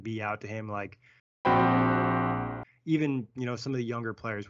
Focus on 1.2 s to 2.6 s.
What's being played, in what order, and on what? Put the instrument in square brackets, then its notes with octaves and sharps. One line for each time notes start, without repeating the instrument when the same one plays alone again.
[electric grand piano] A#1 C4 F#4 C5 G5 B5